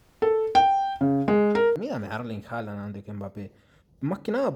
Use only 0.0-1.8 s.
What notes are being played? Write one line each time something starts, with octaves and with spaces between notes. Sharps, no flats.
A4
G5
C#3
G#3
A#4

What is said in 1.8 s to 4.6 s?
mí dame Erling Haaland antes que Mbappé. Más que nada